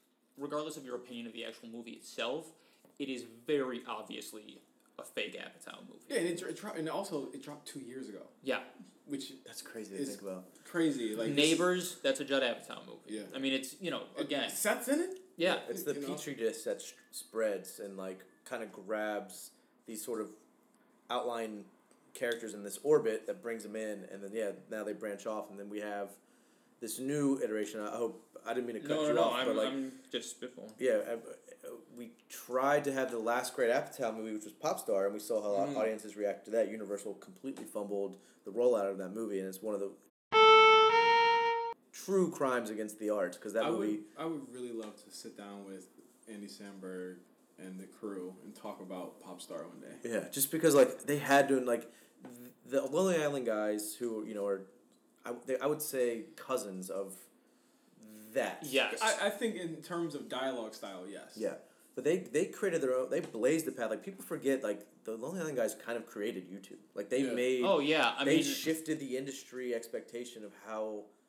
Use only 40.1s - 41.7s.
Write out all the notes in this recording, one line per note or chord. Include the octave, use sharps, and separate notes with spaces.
A4
A#4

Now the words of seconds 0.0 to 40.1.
regardless of your opinion of the actual movie itself, it is very obviously a fake Apatow movie. yeah, and it, it dropped, and also it dropped two years ago, Yeah. which That's crazy to think about. crazy. Like Neighbors. That's a Judd Apatow movie. Yeah. I mean, it's you know again. Seth's in it. Yeah. It's the You know? dish that sh- spreads and like kind of grabs these sort of outline characters in this orbit that brings them in, and then yeah, now they branch off, and then we have this new iteration. I hope I didn't mean to cut No, no, you no. off, I'm, but like I'm just spitballing. yeah, uh, we tried to have the last great Apatow movie, which was Popstar, and we saw how Mm. audiences react to that. Universal completely fumbled the rollout of that movie, and it's one of the